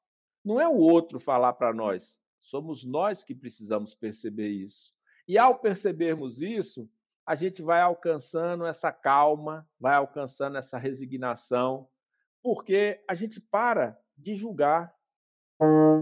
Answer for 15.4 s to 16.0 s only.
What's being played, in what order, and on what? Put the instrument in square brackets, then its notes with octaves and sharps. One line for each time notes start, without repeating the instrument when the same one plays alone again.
[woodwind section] D#3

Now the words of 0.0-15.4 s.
Não é o outro falar para nós, somos nós que precisamos perceber isso. E ao percebermos isso, a gente vai alcançando essa calma, vai alcançando essa resignação, porque a gente para de julgar.